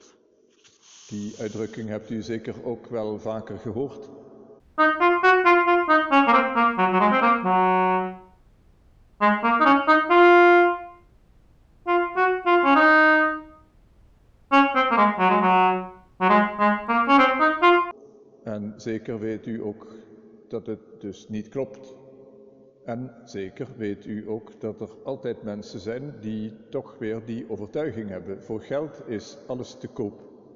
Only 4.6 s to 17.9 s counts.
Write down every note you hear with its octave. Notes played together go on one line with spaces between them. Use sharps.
D#4
F4
F#4
F4
F4
D#4
C#4
A#3
C4
A#3
F#3
F#3
G#3
C4
A#3
F#3
G#3
A#3
D#4
C#4
D#4
F4
F4
F#4
F4
C#4
D#4
C#4
C4
A#3
G#3
F#3
G#3
F#3
F#3
G#3
G#3
A#3
C#4
C4
D#4
F4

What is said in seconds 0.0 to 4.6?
Die uitdrukking hebt u zeker ook wel vaker gehoord.